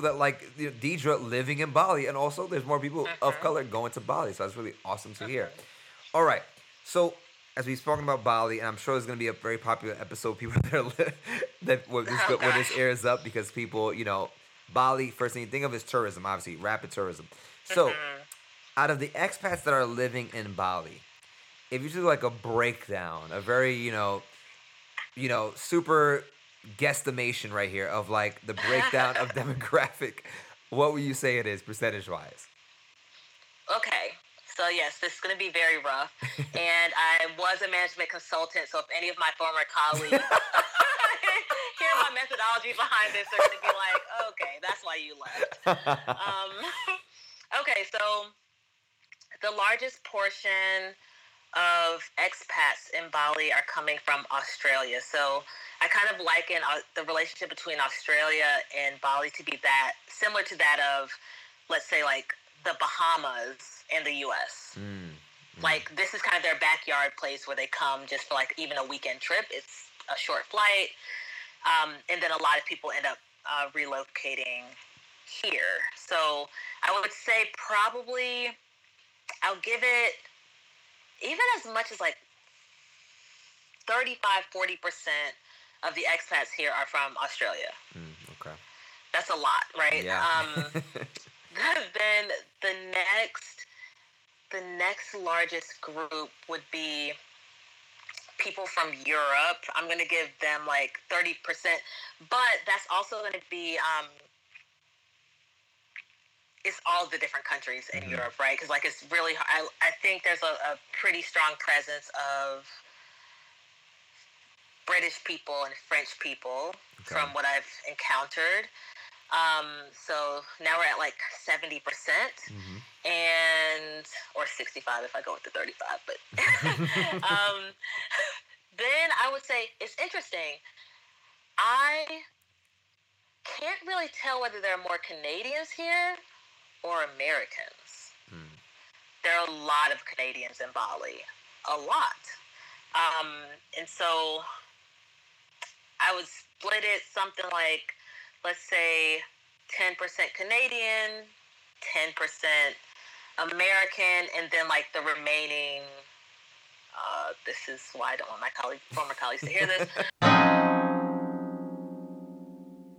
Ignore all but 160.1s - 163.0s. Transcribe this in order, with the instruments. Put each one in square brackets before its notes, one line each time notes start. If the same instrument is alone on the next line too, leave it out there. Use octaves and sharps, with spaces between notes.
[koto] F3 F#3 G#3 C4 C#4 D#4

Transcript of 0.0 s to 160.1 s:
that like you know, Deidre living in Bali, and also there's more people uh-huh. of mm-hmm. color going to Bali. So that's really awesome to uh-huh. hear. All right, so as we've spoken about Bali, and I'm sure it's going to be a very popular episode. People that are that when this, oh, when this airs up because people, you know, Bali. First thing you think of is tourism, obviously, rapid tourism. So, mm-hmm. out of the expats that are living in Bali, if you do like a breakdown, a very you know, you know, super guesstimation right here of like the breakdown of demographic, what would you say it is percentage wise? Okay, so yes, this is going to be very rough. and I was a management consultant, so if any of my former colleagues hear my methodology behind this, they're going to be like, "Okay, that's why you left." Um, okay, so the largest portion of expats in Bali are coming from Australia. So I kind of liken uh, the relationship between Australia and Bali to be that similar to that of, let's say, like the Bahamas and the U.S. Mm. Like this is kind of their backyard place where they come just for like even a weekend trip. It's a short flight, um, and then a lot of people end up uh, relocating here. So I would say probably I'll give it even as much as like 35 40% of the expats here are from Australia. Mm, okay. That's a lot, right? Yeah. Um, then the next the next largest group would be people from Europe. I'm going to give them like 30%, but that's also going to be um it's all the different countries in Mhm. Europe, right? Because like it's really, I, I think there's a, a pretty strong presence of British people and French people Okay. from what I've encountered. Um, so now we're at like 70%, Mhm. and or 65 if I go with the 35. But um, then I would say it's interesting. I can't really tell whether there are more Canadians here or Americans. Mm. There are a lot of Canadians in Bali, a lot. Um, and so I would split it something like, let's say, 10% Canadian, 10% American, and then like the remaining. Uh, this is why I don't want my colleague, former colleagues to hear this.